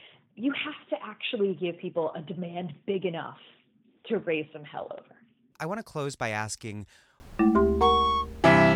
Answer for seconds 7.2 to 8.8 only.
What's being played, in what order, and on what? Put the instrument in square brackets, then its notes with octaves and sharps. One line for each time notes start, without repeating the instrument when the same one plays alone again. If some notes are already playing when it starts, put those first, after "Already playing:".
[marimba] G#3 A3 E4
D2 G4 C6
[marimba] A#4 F#5 A#5 [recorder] C#6
[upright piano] G2 C3 E3 [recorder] E5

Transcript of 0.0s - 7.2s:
you have to actually give people a demand big enough to raise some hell over. I want to close by asking